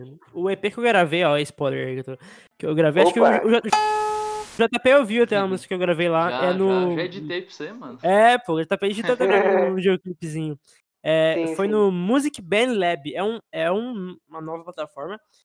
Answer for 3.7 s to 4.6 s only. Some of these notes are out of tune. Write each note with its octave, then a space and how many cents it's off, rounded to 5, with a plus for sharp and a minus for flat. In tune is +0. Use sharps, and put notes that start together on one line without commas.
G#4 +45